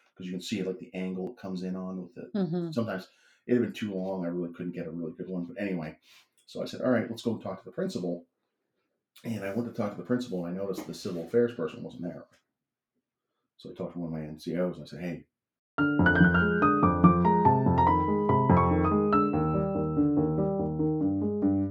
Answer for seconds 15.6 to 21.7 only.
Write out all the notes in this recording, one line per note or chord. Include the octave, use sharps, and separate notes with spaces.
D3 F6
F2
F#6
G6
F3 F#6
F6
G#3
D3 D#6
F2 D6
F3 D6
G#3 A#5
C3 A5
F2
A#5
D#3 B5
G#3
C3 B5
F2
C#6
D#3
D#6
G#3
D3 E6
D#2
G3
D#2
D3
D#2
G3
D#2
D#3
G2
G#3
G2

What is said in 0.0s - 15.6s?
because you can see like the angle it comes in on with the hmm sometimes it had been too long. I really couldn't get a really good one. But anyway, so I said, all right, let's go talk to the principal. And I went to talk to the principal. And I noticed the civil affairs person wasn't there. So I talked to one of my NCOs and I said, hey,